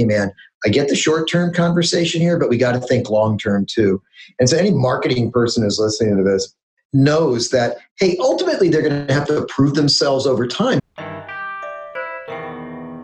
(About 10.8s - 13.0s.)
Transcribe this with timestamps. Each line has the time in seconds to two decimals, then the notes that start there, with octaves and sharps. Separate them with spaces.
10.98 G2 D#3 E3 D#5
11.29 G4
11.62 D5 E5 D6
11.95 E4 C5
12.28 E2 B2 D#3 A#4 E5 G5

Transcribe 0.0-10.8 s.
man, I get the short term conversation here, but we got to think long term too. And so, any marketing person who's listening to this knows that, hey, ultimately they're going to have to prove themselves over time.